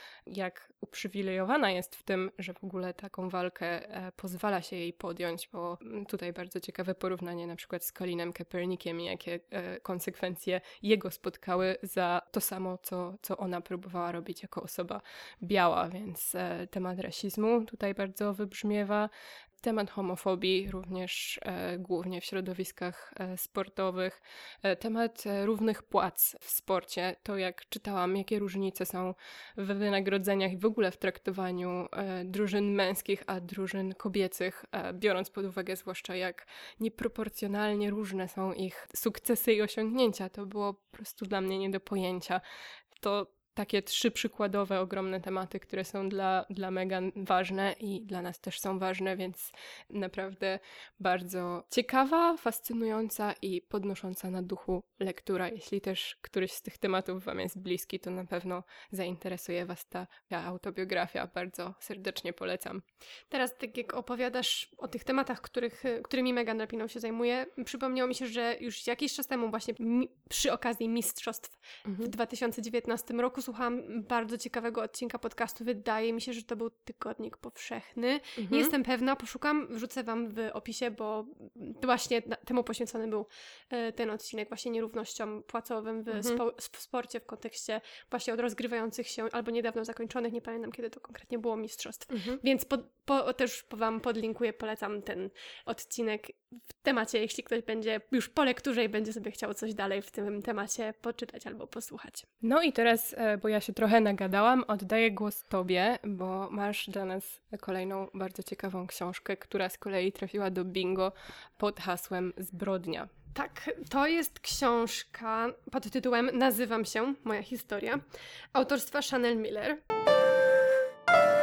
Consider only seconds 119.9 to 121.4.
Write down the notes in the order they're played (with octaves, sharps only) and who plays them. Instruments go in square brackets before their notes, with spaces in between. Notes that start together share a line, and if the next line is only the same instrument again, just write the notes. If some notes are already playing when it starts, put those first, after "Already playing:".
Already playing: [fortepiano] A4
[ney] C5 [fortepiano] D5
[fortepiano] F5
[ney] D5 [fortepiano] E5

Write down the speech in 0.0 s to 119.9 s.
jak uprzywilejowana jest w tym, że w ogóle taką walkę walkę e, pozwala się jej podjąć, bo mm, tutaj bardzo ciekawe porównanie na przykład z Colinem Kaepernickiem i jakie e, konsekwencje jego spotkały za to samo, co, co ona próbowała robić jako osoba biała, więc e, temat rasizmu tutaj bardzo wybrzmiewa. Temat homofobii również e, głównie w środowiskach e, sportowych. E, temat równych płac w sporcie. To jak czytałam, jakie różnice są w wynagrodzeniach i w ogóle w traktowaniu drużyn męskich, a drużyn kobiecych, biorąc pod uwagę zwłaszcza jak nieproporcjonalnie różne są ich sukcesy i osiągnięcia. To było po prostu dla mnie nie do pojęcia. To takie trzy przykładowe, ogromne tematy, które są dla, dla Megan ważne i dla nas też są ważne, więc naprawdę bardzo ciekawa, fascynująca i podnosząca na duchu lektura. Jeśli też któryś z tych tematów Wam jest bliski, to na pewno zainteresuje Was ta, autobiografia. Bardzo serdecznie polecam. Teraz, tak jak opowiadasz o tych tematach, których, którymi Megan Rapinoe się zajmuje, przypomniało mi się, że już jakiś czas temu, właśnie przy okazji Mistrzostw mhm. w 2019 roku, słuchałam bardzo ciekawego odcinka podcastu. Wydaje mi się, że to był tygodnik powszechny. Mhm. Nie jestem pewna, poszukam, wrzucę Wam w opisie, bo właśnie temu poświęcony był e, ten odcinek, właśnie nierównościom płacowym w, mhm. spo, w sporcie w kontekście właśnie od rozgrywających się albo niedawno zakończonych, nie pamiętam kiedy to konkretnie było mistrzostw. Mhm. Więc po, po, też Wam podlinkuję, polecam ten odcinek w temacie, jeśli ktoś będzie już po lekturze i będzie sobie chciał coś dalej w tym temacie poczytać albo posłuchać. No i teraz, e, bo ja się trochę nagadałam, oddaję głos Tobie, bo masz dla nas kolejną bardzo ciekawą książkę, która z kolei trafiła do bingo pod hasłem Zbrodnia. Tak, to jest książka pod tytułem Nazywam się, moja historia, autorstwa Chanel Miller.